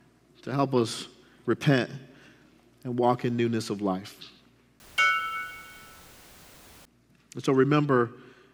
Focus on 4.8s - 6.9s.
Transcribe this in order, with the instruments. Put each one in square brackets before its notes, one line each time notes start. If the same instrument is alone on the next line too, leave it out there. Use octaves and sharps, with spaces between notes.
[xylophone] E6 F#6 C#7 F7 G7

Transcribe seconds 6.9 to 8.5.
And so remember